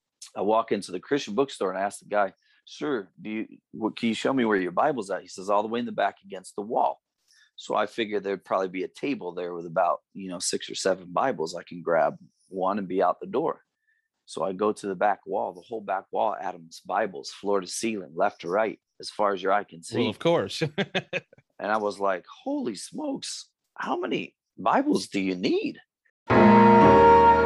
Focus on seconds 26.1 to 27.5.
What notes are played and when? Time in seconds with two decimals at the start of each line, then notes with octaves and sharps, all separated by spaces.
26.30 A#1 A#2 F3 G#3 A#4
26.81 D#2 D#3 C#4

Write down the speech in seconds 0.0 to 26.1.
I walk into the christian bookstore and ask the guy sir do you what, can you show me where your bible's at? He says all the way in the back against the wall so I figured there'd probably be a table there with about, you know, six or seven Bibles. I can grab one and be out the door. So I go to the back wall, the whole back wall, Adam's Bibles, floor to ceiling, left to right, as far as your eye can see. Well, of course. and I was like, holy smokes, how many Bibles do you need?